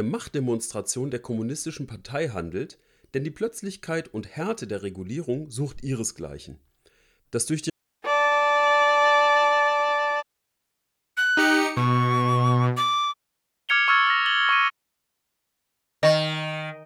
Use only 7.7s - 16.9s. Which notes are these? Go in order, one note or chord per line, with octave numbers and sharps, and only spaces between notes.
D5 A5
F#6
D#4 G4 C#7
B2 C#6
D6
D6 F6 G#6 C#7 F7 G7
C#6 E6 F6 G#6 A6
F6 A#6
A6 F#7 G7
C#6 D6 D#7
D#3 D#5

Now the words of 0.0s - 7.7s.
Machtdemonstration der Kommunistischen Partei handelt, denn die Plötzlichkeit und Härte der Regulierung sucht ihresgleichen. Dass durch die